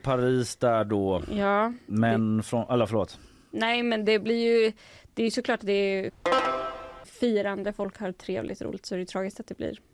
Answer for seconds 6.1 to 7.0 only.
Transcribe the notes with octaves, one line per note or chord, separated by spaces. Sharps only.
F3
C4
F3
C3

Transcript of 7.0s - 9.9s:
firande, folk har trevligt roligt så det är tragiskt att det blir